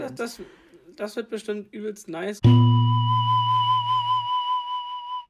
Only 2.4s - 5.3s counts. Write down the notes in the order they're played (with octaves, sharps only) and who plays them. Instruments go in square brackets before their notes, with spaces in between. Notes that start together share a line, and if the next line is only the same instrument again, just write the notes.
[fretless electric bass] A#2 B3 [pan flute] B5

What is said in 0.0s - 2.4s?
Ja, das, das, das wird bestimmt übelst nice.